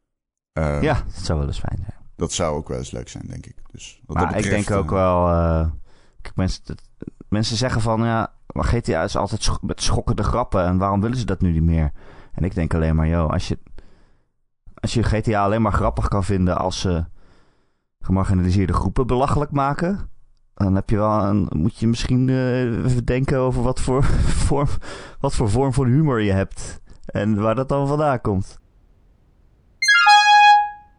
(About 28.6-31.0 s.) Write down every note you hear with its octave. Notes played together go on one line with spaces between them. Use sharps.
C7
G#6
F6
D#6
G#5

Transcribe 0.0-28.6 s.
Uh, ja, dat zou wel eens fijn zijn. Dat zou ook wel eens leuk zijn, denk ik. Dus, wat maar dat betreft, ik denk ook uh, wel... Kijk, mensen, dat, mensen zeggen van... Ja, maar GTA is altijd sch met schokkende grappen. En waarom willen ze dat nu niet meer? En ik denk alleen maar, joh, als je... Als je GTA alleen maar grappig kan vinden als ze gemarginaliseerde groepen belachelijk maken dan heb je wel een, moet je misschien uh, even denken over wat voor, vorm, wat voor vorm van humor je hebt. En waar dat dan vandaan komt.